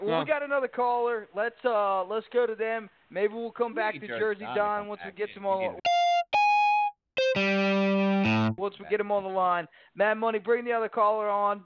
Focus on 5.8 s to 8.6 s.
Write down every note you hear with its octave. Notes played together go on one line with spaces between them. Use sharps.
F5
G#5
C5
G3
A2